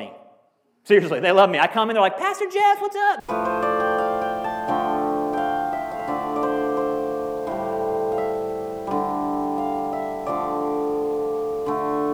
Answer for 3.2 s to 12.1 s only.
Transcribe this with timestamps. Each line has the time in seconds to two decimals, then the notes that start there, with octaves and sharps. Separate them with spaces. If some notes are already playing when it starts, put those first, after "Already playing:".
3.28 A2 F3 A3 B4
3.45 C5
3.62 D5
3.80 G5
3.98 F5
4.21 G5
4.44 A5
4.68 D3 F3 A3 G5
5.33 F5 G5
5.73 E5
5.91 F5
5.99 E5
6.07 D3 F3 A3 D5
6.36 D5
6.43 C5
6.77 C5
7.47 A2 G3
8.12 F5
8.18 E5
8.87 D3 G3
9.58 F5
9.93 E5
10.26 D3 F3 A3 D5
11.66 D3 A3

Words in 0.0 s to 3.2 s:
me. Seriously, they love me. I come in, they're like, Pastor Jeff, what's up?